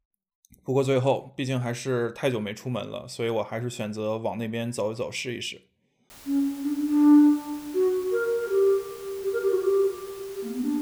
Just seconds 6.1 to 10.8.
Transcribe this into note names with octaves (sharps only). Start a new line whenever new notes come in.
C#4
D4
D4
F#4
A#4
A#4
G4
G4
A#4
G4
F#4
G4
G4
A#3
B3
D4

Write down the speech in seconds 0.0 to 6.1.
不过最后，毕竟还是太久没出门了，所以我还是选择往那边走一走，试一试。